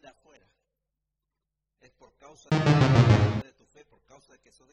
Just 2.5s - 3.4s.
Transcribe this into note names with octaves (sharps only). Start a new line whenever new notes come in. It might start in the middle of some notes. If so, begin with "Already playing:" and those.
D#3
D3
C3
A#2
G#2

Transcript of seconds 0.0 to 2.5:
de afuera es por causa